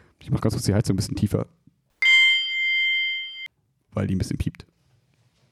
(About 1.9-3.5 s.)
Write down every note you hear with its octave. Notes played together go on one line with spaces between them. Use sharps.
C7 G7